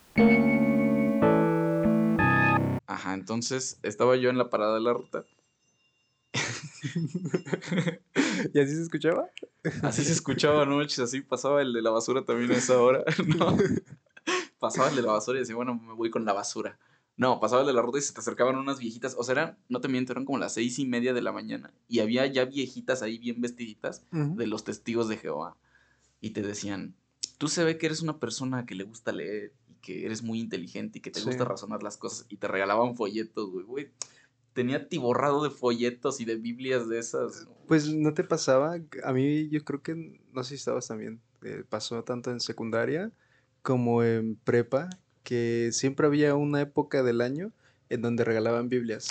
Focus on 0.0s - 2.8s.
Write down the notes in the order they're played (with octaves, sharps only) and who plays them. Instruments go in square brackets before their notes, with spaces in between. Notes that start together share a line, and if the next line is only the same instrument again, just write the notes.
[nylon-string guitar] D2 [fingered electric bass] A3 [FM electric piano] A#3 C#7 [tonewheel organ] C#4
[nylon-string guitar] E3 A4 [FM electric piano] D5
[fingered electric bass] A3
[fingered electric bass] G2 C3 [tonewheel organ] G#5 A5 D#6